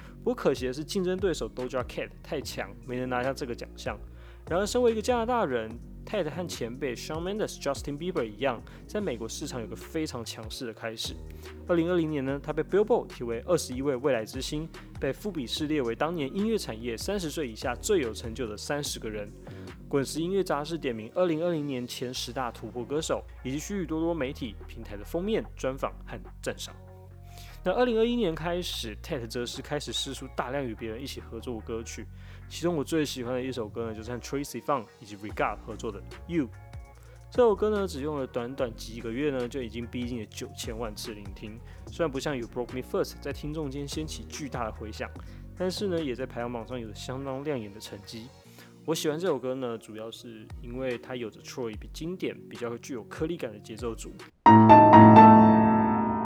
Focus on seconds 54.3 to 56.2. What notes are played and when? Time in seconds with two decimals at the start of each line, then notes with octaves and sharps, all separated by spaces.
54.46 A2 A#5
54.69 D#4 A5
54.93 A2 A#5
55.16 A3 A5